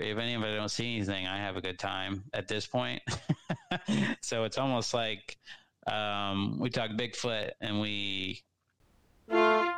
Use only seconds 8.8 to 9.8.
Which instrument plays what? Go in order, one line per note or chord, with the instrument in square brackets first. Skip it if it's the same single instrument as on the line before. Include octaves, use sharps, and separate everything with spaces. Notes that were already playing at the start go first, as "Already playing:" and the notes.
[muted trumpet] A3 [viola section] F4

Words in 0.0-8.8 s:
If any of anybody don't see anything, I have a good time at this point. so it's almost like um, we talk Bigfoot and we,